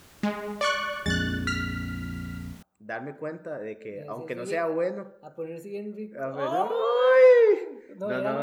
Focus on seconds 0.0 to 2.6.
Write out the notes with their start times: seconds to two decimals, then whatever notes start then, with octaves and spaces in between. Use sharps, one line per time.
0.23 G#3
0.61 D5 C#6 F#6
1.06 A#1 F2 G#3 F#6 A6
1.47 F6 B6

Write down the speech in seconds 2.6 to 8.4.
darme cuenta de que, aunque no sea bueno. A ponerse bien rico. A No, no,